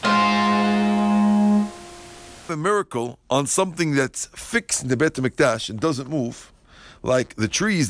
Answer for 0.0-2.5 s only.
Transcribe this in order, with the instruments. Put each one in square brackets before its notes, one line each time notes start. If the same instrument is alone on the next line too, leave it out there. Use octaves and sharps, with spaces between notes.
[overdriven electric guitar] G#3 C5 [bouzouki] F4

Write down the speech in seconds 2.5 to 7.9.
a miracle on something that's fixed in the Beit HaMikdash and doesn't move, like the trees